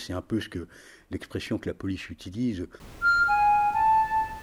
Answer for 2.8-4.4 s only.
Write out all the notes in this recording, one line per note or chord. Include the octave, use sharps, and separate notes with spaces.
F6
G#5
A5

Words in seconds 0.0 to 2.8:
C'est un peu ce que l'expression que la police utilise.